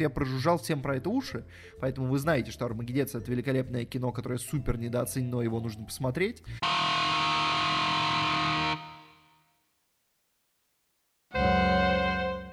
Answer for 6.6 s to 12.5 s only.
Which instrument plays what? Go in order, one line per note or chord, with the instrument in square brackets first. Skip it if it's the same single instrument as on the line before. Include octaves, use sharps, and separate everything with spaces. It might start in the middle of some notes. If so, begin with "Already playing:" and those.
[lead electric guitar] D#3 F4
[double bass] C#2 F#2 [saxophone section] C5 [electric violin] F#5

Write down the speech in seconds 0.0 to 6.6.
я прожужжал всем про это уши, поэтому вы знаете, что «Армагеддец»— это великолепное кино, которое супер недооценено, его нужно посмотреть,